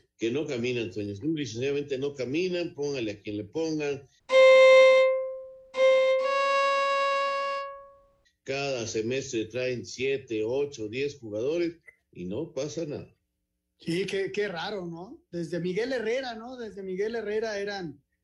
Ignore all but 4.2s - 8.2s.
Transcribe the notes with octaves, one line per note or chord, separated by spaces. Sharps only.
C5
C5
C#5